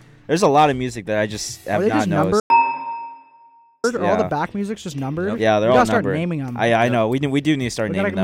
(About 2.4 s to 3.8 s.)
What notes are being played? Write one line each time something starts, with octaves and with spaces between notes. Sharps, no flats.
A#5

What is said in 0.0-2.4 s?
There's a lot of music that I just have Are they not just noticed.